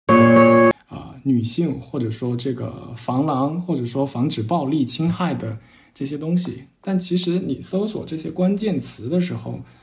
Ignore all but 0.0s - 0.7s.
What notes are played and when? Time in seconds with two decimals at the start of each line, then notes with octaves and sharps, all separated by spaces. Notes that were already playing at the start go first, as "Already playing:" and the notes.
0.09 A#2 C#5
0.36 C#5